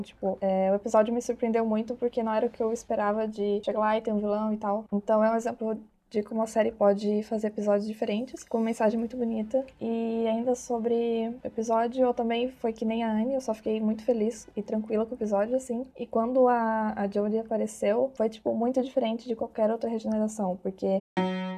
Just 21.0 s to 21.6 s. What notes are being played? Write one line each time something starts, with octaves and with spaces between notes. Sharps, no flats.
F#3